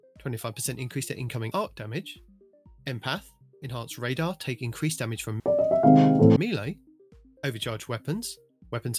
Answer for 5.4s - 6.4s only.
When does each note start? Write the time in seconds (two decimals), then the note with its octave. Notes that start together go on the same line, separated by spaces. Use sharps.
5.46 D5
5.59 D#5
5.71 E5
5.83 C3 D#3 G#3 C4 F5
6.19 A2 E3 A3 C4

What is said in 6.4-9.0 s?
melee. Overcharged weapons weapons